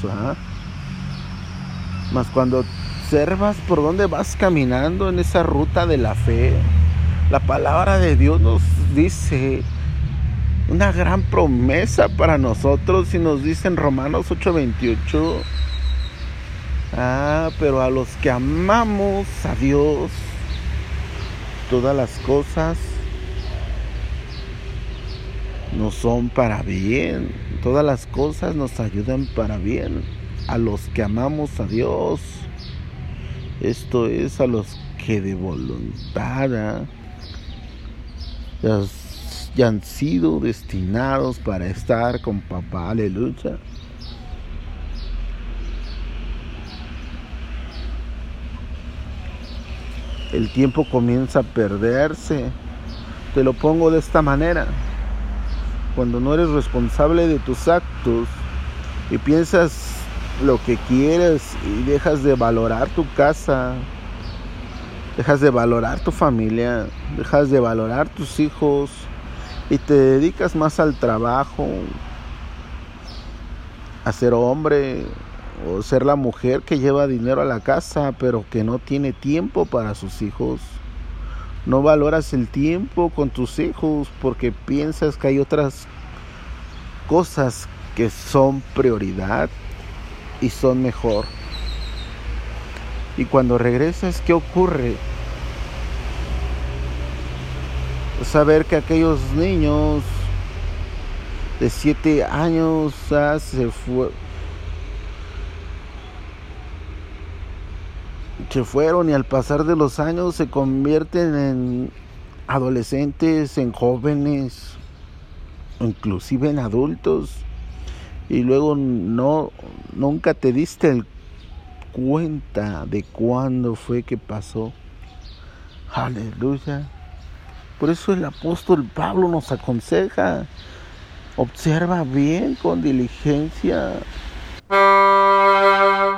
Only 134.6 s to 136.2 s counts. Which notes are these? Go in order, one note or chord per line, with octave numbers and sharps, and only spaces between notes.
G3